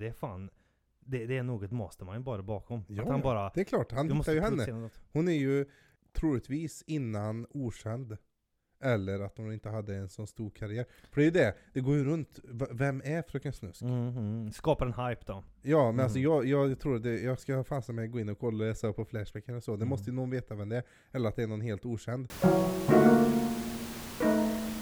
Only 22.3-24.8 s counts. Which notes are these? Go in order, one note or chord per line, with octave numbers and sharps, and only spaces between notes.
E3 F#3 C#5
D3 A3 A#3 D#4 F4 F#4
A#3
A3 D#4 B4